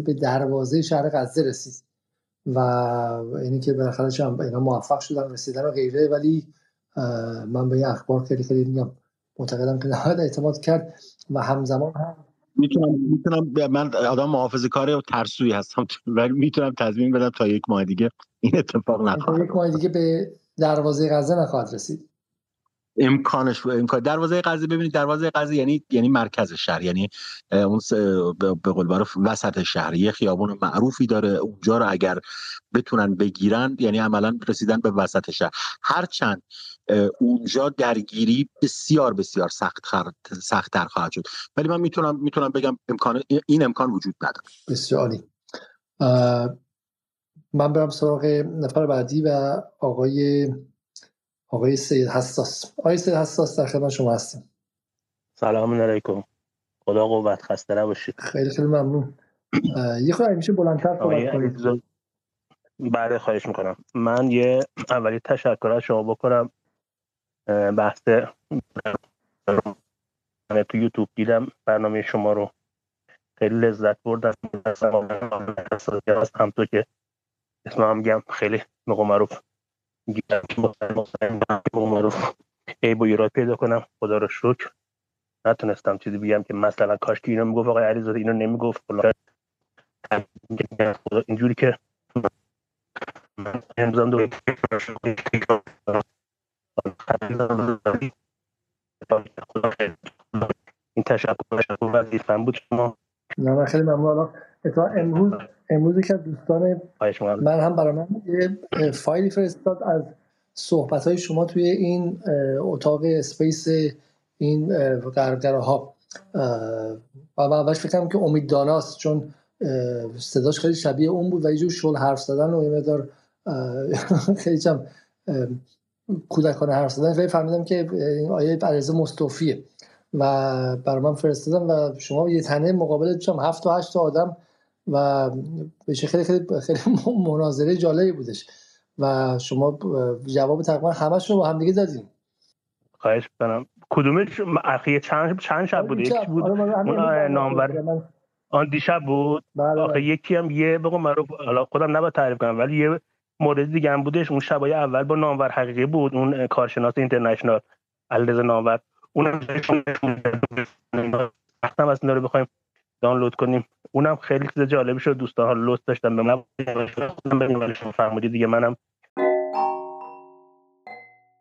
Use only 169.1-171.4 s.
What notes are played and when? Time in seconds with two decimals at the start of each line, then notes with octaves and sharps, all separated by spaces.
169.17 C#4 D#4 F#4 D#5 F5
169.53 G5 G#5 A#5 B5 C#6
170.01 B5
170.87 F#5